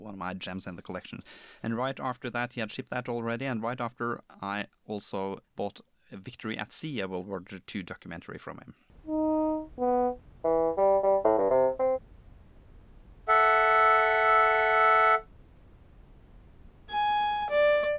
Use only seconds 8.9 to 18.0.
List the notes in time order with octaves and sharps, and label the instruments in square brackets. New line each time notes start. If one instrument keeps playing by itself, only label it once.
[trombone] D#4
B3
[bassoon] E3
G3
G3
A2
G2
C3
C4
[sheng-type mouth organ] A4 E5 F#5
[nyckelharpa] G#5
D5